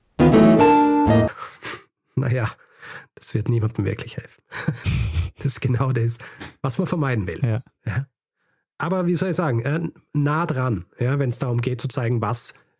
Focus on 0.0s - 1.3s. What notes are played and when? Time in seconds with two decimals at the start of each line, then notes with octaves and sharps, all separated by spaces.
0.19 D2 D#3 B3 F4
0.32 E3 F#3 A3 D#4
0.59 D4 A#4 A5
1.06 F2 A2 A#3 D#5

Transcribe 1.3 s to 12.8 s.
Naja, das wird niemandem wirklich helfen. Das ist genau das, was man vermeiden will. Ja. Ja. Aber wie soll ich sagen, äh, nah dran, ja, wenn es darum geht zu zeigen, was,